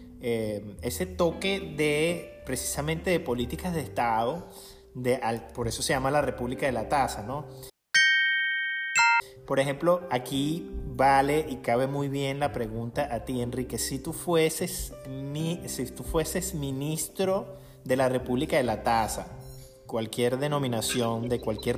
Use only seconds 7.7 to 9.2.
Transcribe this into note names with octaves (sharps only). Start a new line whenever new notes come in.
G6 A#6 C#7 G7
A#5 F6 C7 E7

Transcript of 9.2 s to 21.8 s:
Por ejemplo, aquí vale y cabe muy bien la pregunta a ti, Enrique. Si tú fueses, si tú fueses ministro de la República de la Tasa, cualquier denominación, de cualquier.